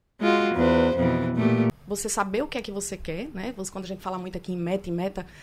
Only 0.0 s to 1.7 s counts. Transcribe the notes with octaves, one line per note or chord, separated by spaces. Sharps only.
G#3 F4 F#4
E2 B4 C5
F2 B2 E3
A#2 A3 G4